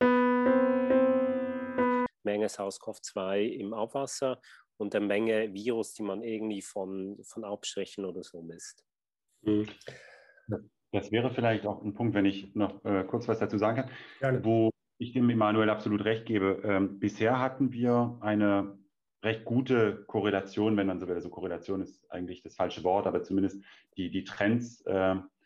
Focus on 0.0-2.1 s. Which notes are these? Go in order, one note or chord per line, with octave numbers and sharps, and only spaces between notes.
B3
C4
C4
B3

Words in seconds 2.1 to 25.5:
Menge SARS-CoV-2 im Abwasser und der Menge Virus, die man irgendwie von, von Abstrichen oder so misst. Mhm. Das wäre vielleicht auch ein Punkt, wenn ich noch äh, kurz was dazu sagen kann, Gerne. wo ich dem Emanuel absolut recht gebe. Ähm, bisher hatten wir eine recht gute Korrelation, wenn man so will. Also Korrelation ist eigentlich das falsche Wort, aber zumindest die, die Trends äh,